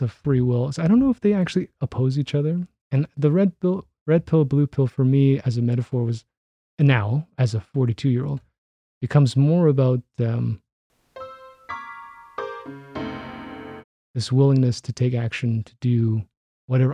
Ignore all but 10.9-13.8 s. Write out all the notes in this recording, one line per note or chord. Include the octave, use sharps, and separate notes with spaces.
C5 E6
A#5 C#6 D6 F6 G#6 B6
G#4 A#4 C5 A#5 D6 G6
C#3
F#1 C#2 C3 A3 D#4 C6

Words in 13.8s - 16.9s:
this willingness to take action to do whatever